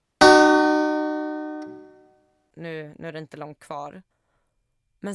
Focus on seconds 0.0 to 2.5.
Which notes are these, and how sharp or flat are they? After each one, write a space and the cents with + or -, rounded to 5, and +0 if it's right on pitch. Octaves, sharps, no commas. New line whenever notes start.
D#4 -35 F#4 +30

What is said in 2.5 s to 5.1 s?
nu, nu är det inte långt kvar. Men